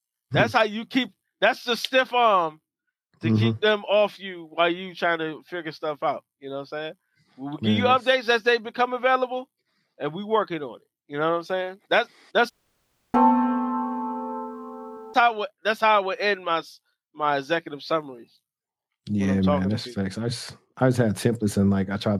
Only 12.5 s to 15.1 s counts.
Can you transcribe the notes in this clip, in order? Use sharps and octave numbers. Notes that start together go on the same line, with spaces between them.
A3 B3 C4 A4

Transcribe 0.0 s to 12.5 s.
That's hmm. how you keep. That's the stiff arm to mm-hmm. keep them off you while you trying to figure stuff out. You know what I'm saying? We'll give yes. you updates as they become available, and we working on it. You know what I'm saying? That's that's